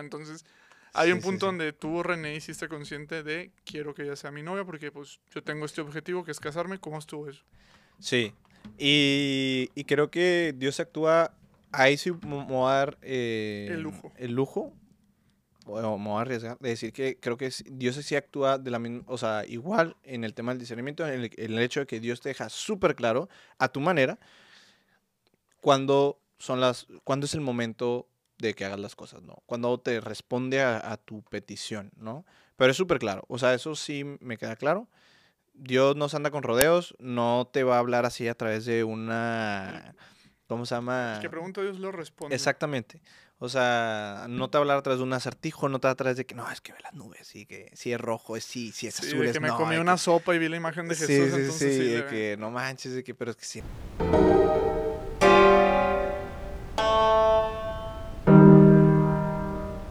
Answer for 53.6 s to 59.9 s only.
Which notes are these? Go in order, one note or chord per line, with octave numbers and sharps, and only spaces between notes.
E2 A4
G3 D#4 F#4 A4 A#4 D#5
G4 D#5 G5
A4
G3 B3 C#4 F4
A3
D#3 G3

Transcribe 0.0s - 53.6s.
Entonces hay Sí, un punto sí. donde tú, René, hiciste consciente de quiero que ella sea mi novia porque pues yo tengo este objetivo que es casarme. ¿Cómo estuvo eso? Sí, y, y creo que Dios actúa, ahí sí me voy a dar eh, El lujo. el lujo, o me voy a arriesgar, de decir que creo que Dios sí actúa de la misma, o sea, igual en el tema del discernimiento, en el, en el hecho de que Dios te deja súper claro, a tu manera, cuando son las, cuando es el momento de que hagas las cosas, ¿no? Cuando te responde a, a tu petición, ¿no? Pero es súper claro, o sea, eso sí me queda claro. Dios no se anda con rodeos, no te va a hablar así a través de una, ¿cómo se llama? El que pregunta a Dios lo responde. Exactamente. O sea, no te va a hablar a través de un acertijo, no te va a través de que no, es que ve las nubes y que si es rojo es sí, si es Sí, azul de es que me no, comí una que- sopa y vi la imagen de Jesús. Sí, sí, entonces sí, sí, de que no manches, de que, pero es que sí